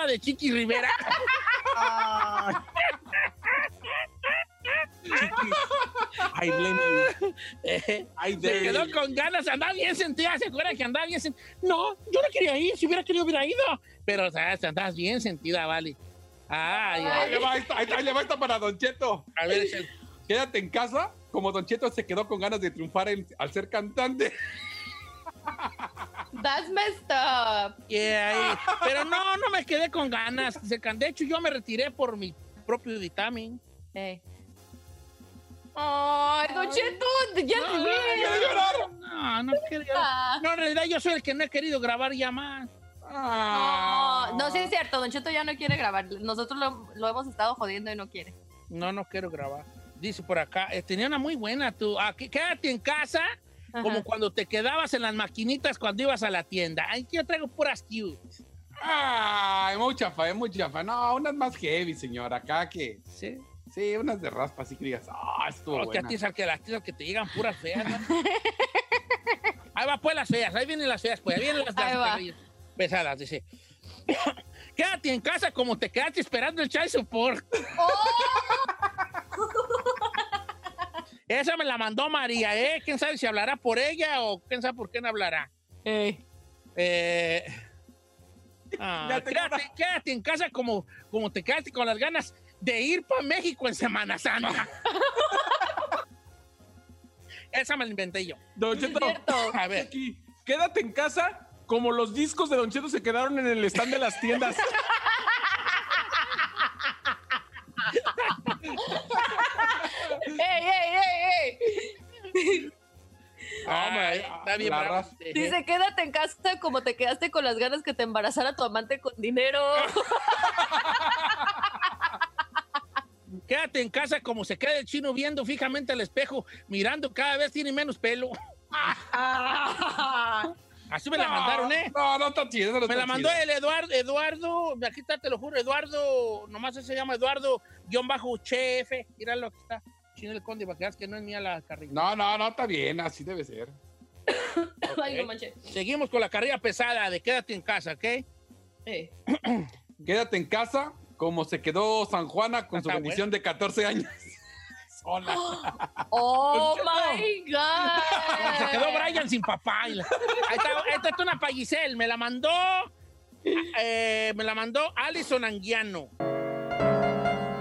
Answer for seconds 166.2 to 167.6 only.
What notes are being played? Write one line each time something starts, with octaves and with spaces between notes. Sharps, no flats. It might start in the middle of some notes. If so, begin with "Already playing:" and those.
Already playing: C#3 E3 A#3 C#4 E4 F5
F5
C#2 C#3 G3 A#3 E5
F5
F5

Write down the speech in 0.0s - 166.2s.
de Chiqui Rivera. Eh, I se quedó con ganas, andaba bien sentida. ¿Se acuerdan que andaba bien sentida? No, yo no quería ir. Si hubiera querido, hubiera ido. Pero, o sea, andabas bien sentida, vale. Ay, Ahí ay. le va esta, ahí- ahí le va esta para Don Cheto. A ver, Quédate en casa, como Don Cheto se quedó con ganas de triunfar en- al ser cantante. That's messed up. Yeah. Pero no, no me quedé con ganas. De hecho, yo me retiré por mi propio dictamen. Ey. Ay, Don Cheto, ya No, ¡Quiero llorar! No, no quiero llorar. No, en realidad yo soy el que no he querido grabar ya más. No, no, sí es cierto, Don Cheto ya no quiere grabar. Nosotros lo, lo hemos estado jodiendo y no quiere. No, no quiero grabar. Dice por acá, eh, tenía una muy buena tú. Ah, que- quédate en casa, como cuando te quedabas en las maquinitas cuando ibas a la tienda. Ay, yo traigo puras cute. Ay, muy chafa, es muy chafa. No, unas más heavy, señor. Acá que. Sí. Sí, unas de raspa, así que digas. Ah, estuvo No, que a buena. al que las tías que te llegan puras feas. ¿no? ahí va pues las feas, ahí vienen las feas, pues ahí vienen las, Ahí las pesadas, dice. Quédate en casa como te quedaste esperando el chai support. Esa me la mandó María, ¿eh? ¿Quién sabe si hablará por ella o quién sabe por qué no hablará? Eh, ah, quédate, quédate en casa como, como te quedaste con las ganas de ir para México en Semana Santa. Esa me la inventé yo. Don Cheto, A ver. aquí, quédate en casa como los discos de Don Cheto se quedaron en el stand de las tiendas. ¡Ey, ey, ey, ey! Ah, está bien. Dice, quédate en casa como te quedaste con las ganas que te embarazara tu amante con dinero. Quédate en casa como se queda el chino viendo fijamente al espejo, mirando cada vez tiene menos pelo. Así me la No, mandaron, ¿eh? No, no está chido. no Me la mandó chido. el Eduardo, Eduardo, aquí está, te lo juro, Eduardo, nomás ese se llama Eduardo, guion bajo chef, mira lo que está, chino el conde, para que veas que no es mía la carrilla. No, no, no, está bien, así debe ser. Ay, no. Seguimos con la carrilla pesada de quédate en casa, ¿ok? Eh. Quédate en casa, como se quedó San Juana con su bendición de 14 años. Sola. ¡Oh, my God! Se quedó Brian sin papá. esta es una para Giselle. Me la mandó. eh, me la mandó Alison Anguiano.